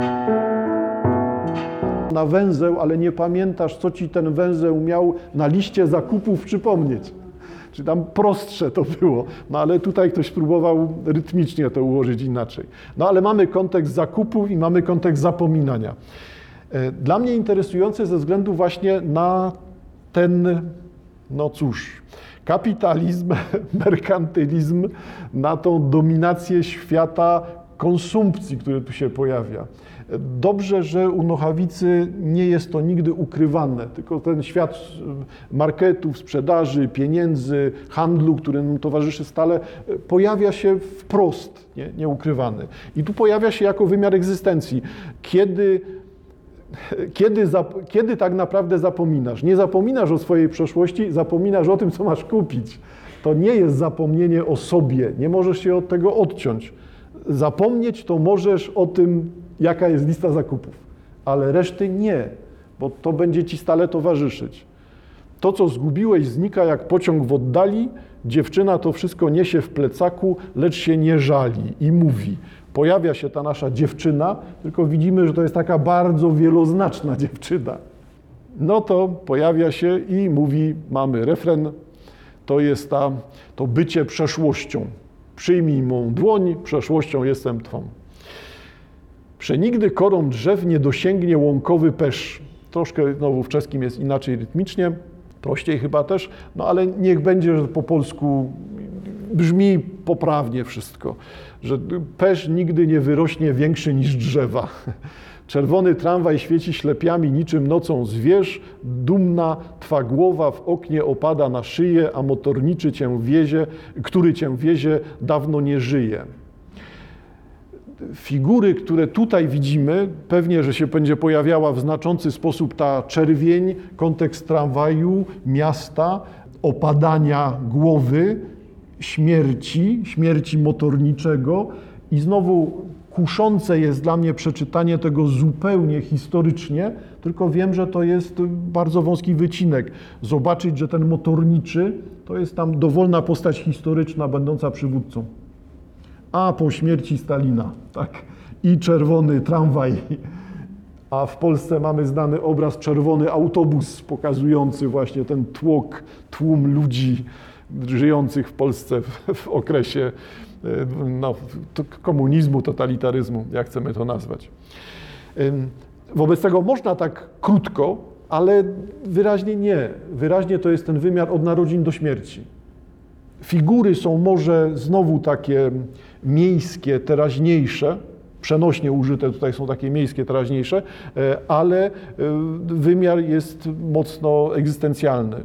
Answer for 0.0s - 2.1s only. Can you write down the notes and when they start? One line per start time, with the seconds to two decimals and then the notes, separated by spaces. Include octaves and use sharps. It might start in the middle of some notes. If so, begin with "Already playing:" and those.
Already playing: B2
0.27 A3
0.66 E4
1.04 B2
1.44 E3
1.82 B1